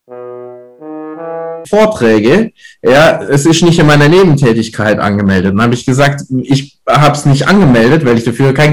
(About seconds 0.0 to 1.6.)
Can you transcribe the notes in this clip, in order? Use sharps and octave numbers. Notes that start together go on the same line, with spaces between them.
B2
D#3
E3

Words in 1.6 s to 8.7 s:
Vorträge? Ja, es ist nicht in meiner Nebentätigkeit angemeldet. dann habe ich gesagt, ich habe es nicht angemeldet, weil ich dafür kein